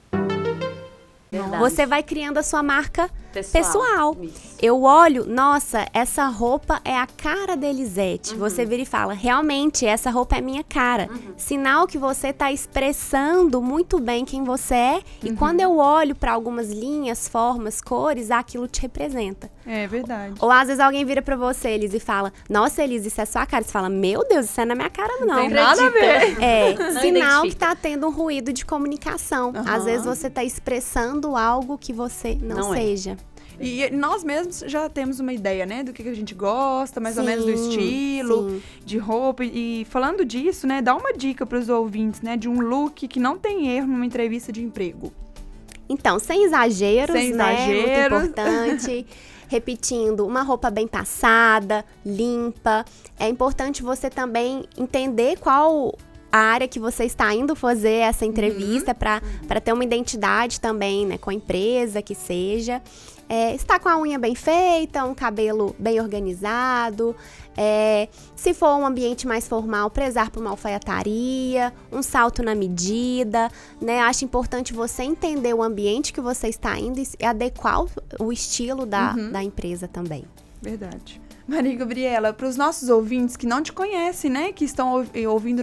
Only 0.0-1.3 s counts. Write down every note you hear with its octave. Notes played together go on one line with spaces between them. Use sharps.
G2 E3 G3 F#4
A4
A#4
C5